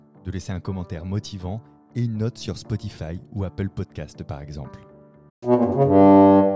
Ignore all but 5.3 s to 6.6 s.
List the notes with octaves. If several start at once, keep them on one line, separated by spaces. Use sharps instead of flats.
B2
A#2
G2
C#3
G2